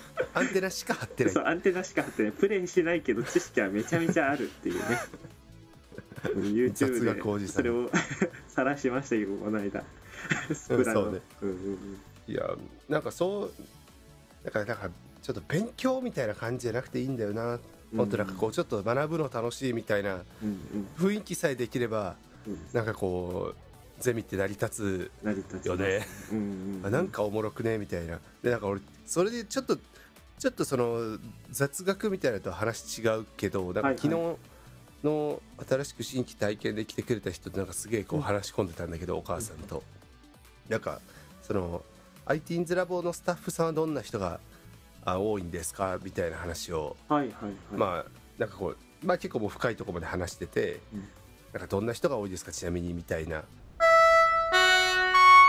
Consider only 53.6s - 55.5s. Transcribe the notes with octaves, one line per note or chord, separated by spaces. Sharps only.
E5
F#4
C#6